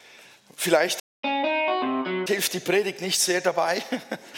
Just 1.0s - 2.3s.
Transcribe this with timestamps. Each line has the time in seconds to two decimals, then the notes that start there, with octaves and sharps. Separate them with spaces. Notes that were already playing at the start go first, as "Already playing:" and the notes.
1.24 C#4
1.44 D#4
1.68 F#4
1.82 C3
2.06 F#3